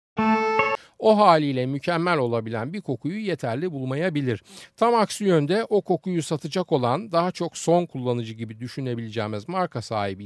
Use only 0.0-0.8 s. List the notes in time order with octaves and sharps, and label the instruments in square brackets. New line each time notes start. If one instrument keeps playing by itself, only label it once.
[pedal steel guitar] A3 [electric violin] A4
[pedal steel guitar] C#5